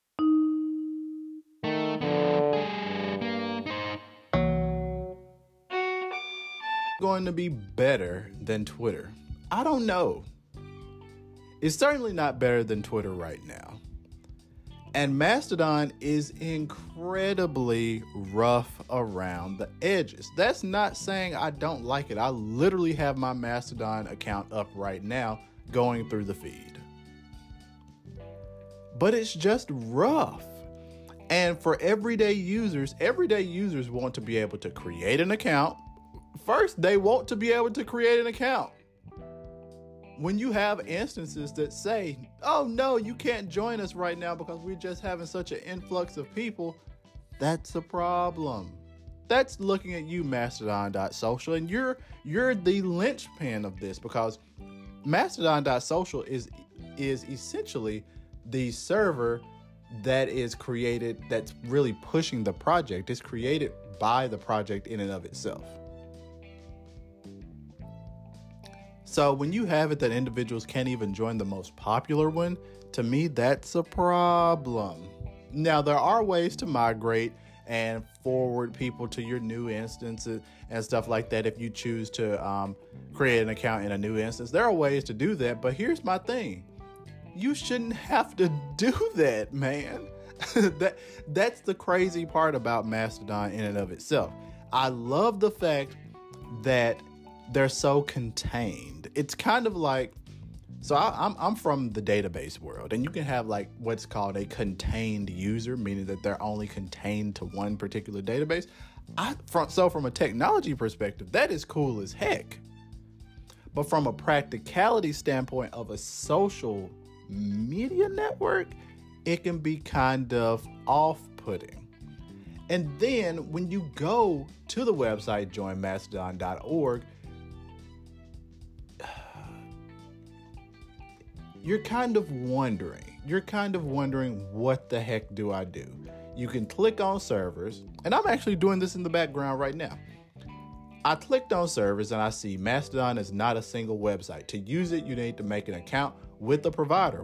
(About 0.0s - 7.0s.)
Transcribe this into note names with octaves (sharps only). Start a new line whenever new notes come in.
D#4
D#3 A3
D3 F3 B3
G3 G#4
G2
A#3
D#4 C5
C2 E3 F#3 A#3
F#4
D6
A5